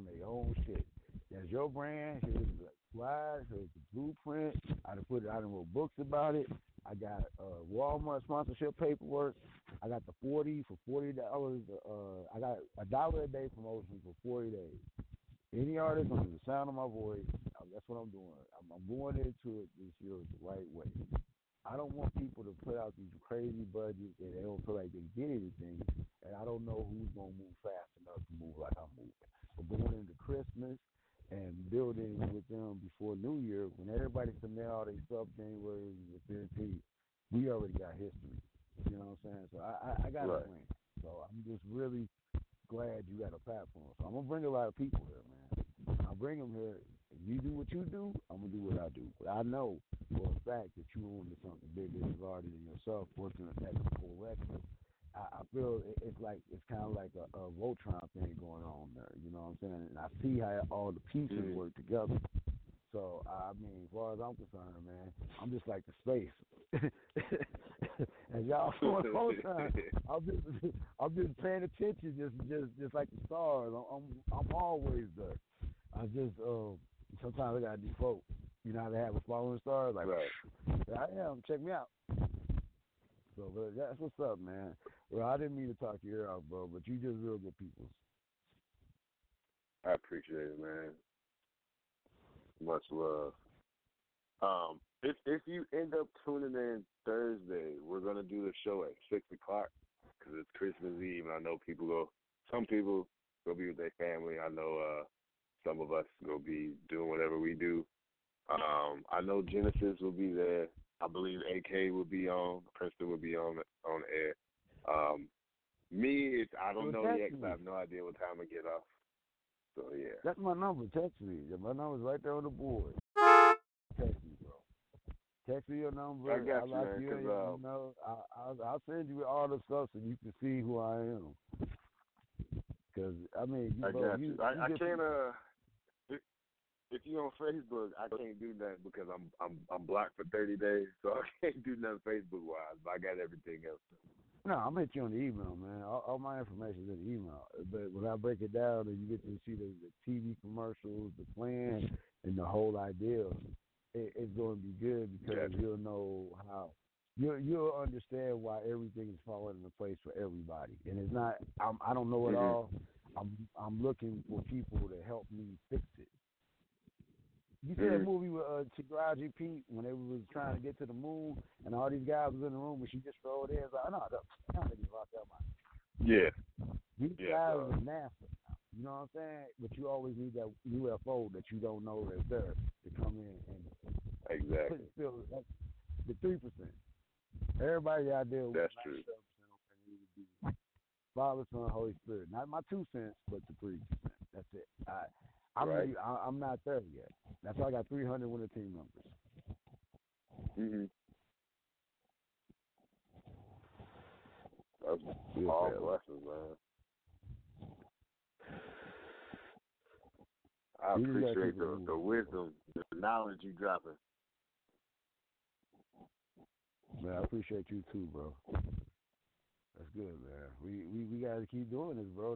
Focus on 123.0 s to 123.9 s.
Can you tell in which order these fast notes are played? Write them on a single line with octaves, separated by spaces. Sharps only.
G#4 F4 A4